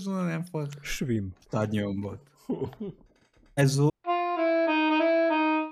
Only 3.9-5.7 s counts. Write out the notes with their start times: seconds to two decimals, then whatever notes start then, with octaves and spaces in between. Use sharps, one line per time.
4.07 F4
4.37 E4
4.68 D#4
4.90 D#4
5.00 E4
5.30 D#4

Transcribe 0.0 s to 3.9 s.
sondern einfach Schwimm. Stadionbad. Also